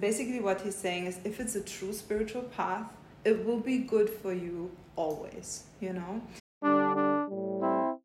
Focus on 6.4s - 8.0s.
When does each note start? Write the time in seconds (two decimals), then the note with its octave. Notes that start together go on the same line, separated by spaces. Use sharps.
6.63 D3 G3 D4
6.96 D4
7.29 A2 G3
7.61 C4 E4